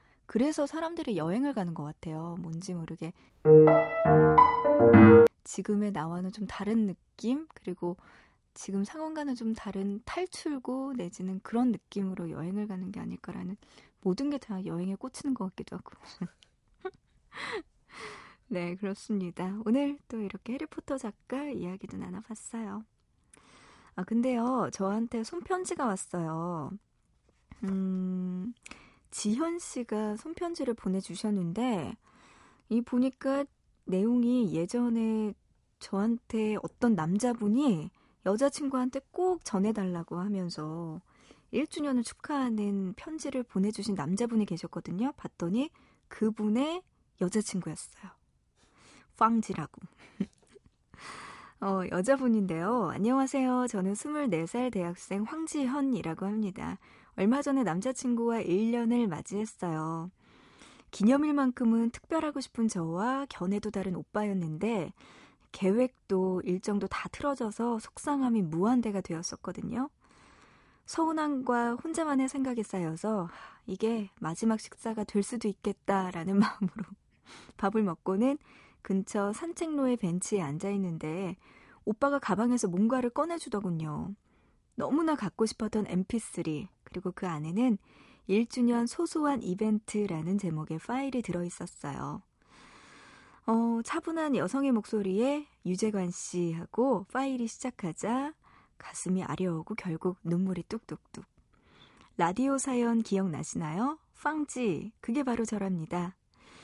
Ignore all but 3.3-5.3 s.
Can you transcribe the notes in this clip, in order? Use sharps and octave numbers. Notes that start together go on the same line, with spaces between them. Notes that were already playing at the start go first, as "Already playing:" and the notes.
D#3
E5
D#2
B5
D4
A#2
A2
A#4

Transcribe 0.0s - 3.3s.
그래서 사람들이 여행을 가는 것 같아요. 뭔지 모르게.